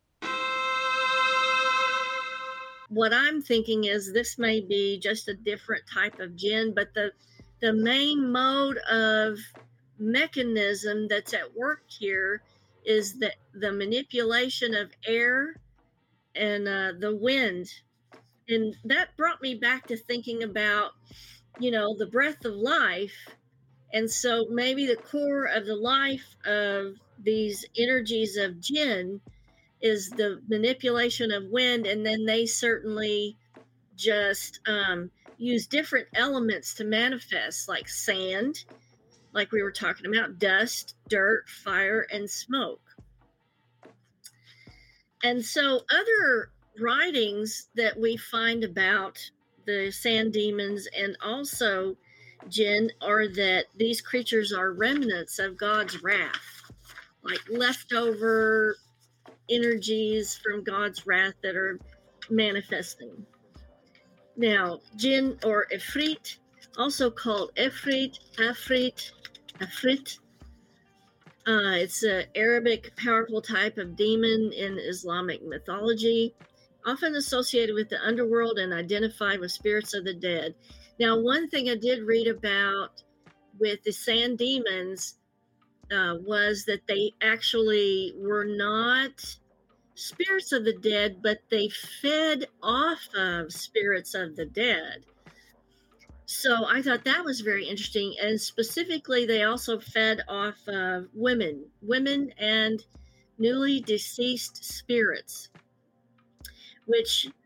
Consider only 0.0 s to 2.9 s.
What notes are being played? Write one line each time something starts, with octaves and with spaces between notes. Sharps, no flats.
C5 E6